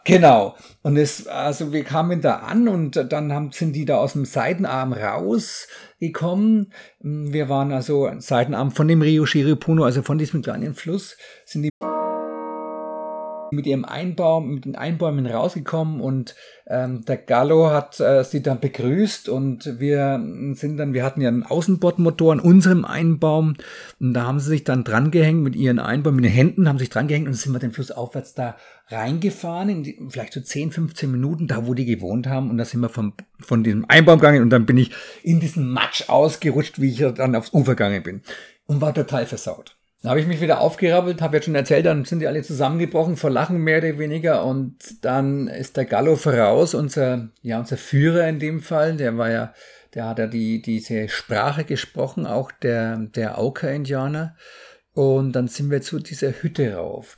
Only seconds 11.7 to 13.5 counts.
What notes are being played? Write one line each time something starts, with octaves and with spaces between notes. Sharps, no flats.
G3 A#3 D#4 C#5